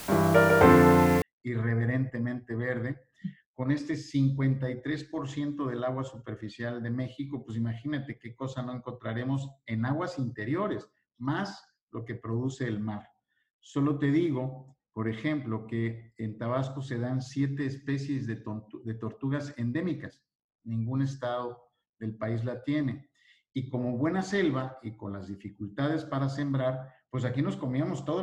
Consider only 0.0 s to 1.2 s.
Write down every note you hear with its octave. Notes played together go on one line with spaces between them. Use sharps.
G2 E3
A#4 D5
A#4
F2 D3 F3 A4 C5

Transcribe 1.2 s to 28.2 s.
irreverentemente verde, con este 53% del agua superficial de México, pues imagínate qué cosa no encontraremos en aguas interiores, más lo que produce el mar. Solo te digo por ejemplo, que en Tabasco se dan siete especies de, tortugas endémicas. Ningún estado del país la tiene. Y como buena selva y con las dificultades para sembrar, pues aquí nos comíamos todo